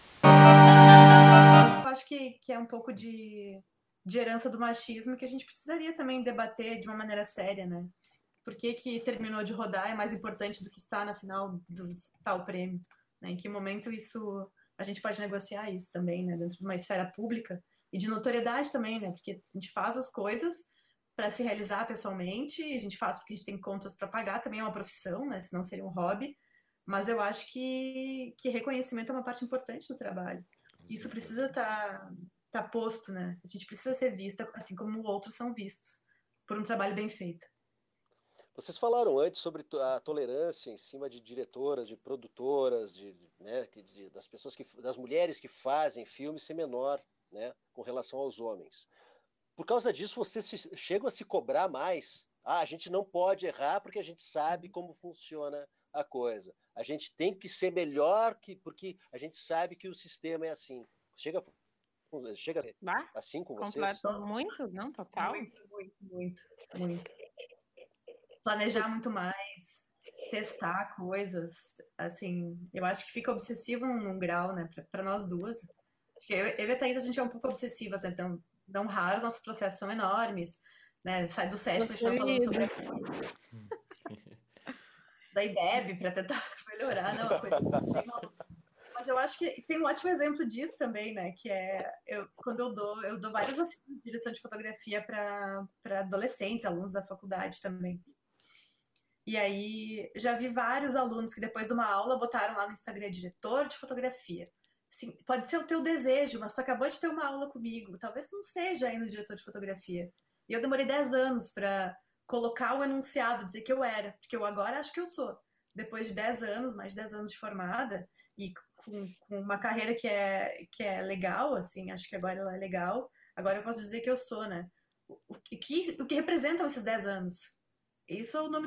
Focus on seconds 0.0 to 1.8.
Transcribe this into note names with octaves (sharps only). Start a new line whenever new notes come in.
D3 G3 A#3 C#5 D#5
D5 E5
F#5 G#5
G5 A5
F#5 G#5
E5 F#5
D#5 F5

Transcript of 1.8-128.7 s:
acho que, que é um pouco de, de herança do machismo que a gente precisaria também debater de uma maneira séria, né? Por que, que terminou de rodar é mais importante do que estar na final do tal prêmio? Né? Em que momento isso a gente pode negociar isso também, né? Dentro de uma esfera pública e de notoriedade também, né? Porque a gente faz as coisas para se realizar pessoalmente, a gente faz porque a gente tem contas para pagar, também é uma profissão, né? Senão seria um hobby. Mas eu acho que, que reconhecimento é uma parte importante do trabalho. Isso precisa estar tá, tá posto, né? A gente precisa ser vista assim como outros são vistos, por um trabalho bem feito. Vocês falaram antes sobre a tolerância em cima de diretoras, de produtoras, de, né, de, das pessoas que, das mulheres que fazem filmes ser menor, né, com relação aos homens. Por causa disso, vocês chegam a se cobrar mais. Ah, a gente não pode errar porque a gente sabe como funciona a coisa. A gente tem que ser melhor que porque a gente sabe que o sistema é assim. Chega chega bah, assim com vocês? Muito, não, total. Muito, muito, muito, muito. Planejar muito mais, testar coisas, assim, eu acho que fica obsessivo num, num grau, né, para nós duas. Acho que eu, eu e a Thaís, a gente é um pouco obsessivas, né? então, não raro, nossos processos são enormes, né, sai do set, a gente tá falando sobre da IDEB para tentar melhorar, não, uma coisa mas eu acho que tem um ótimo exemplo disso também, né? Que é eu, quando eu dou, eu dou várias oficinas de direção de fotografia para adolescentes, alunos da faculdade também. E aí já vi vários alunos que depois de uma aula botaram lá no Instagram diretor de fotografia. Assim, pode ser o teu desejo, mas tu acabou de ter uma aula comigo. Talvez não seja ainda diretor de fotografia. E eu demorei 10 anos para colocar o enunciado, dizer que eu era, porque eu agora acho que eu sou. Depois de 10 anos, mais de 10 anos de formada, e com, com, uma carreira que é, que é legal, assim, acho que agora ela é legal, agora eu posso dizer que eu sou, né? O, o, que, o que representam esses 10 anos? Isso é o nome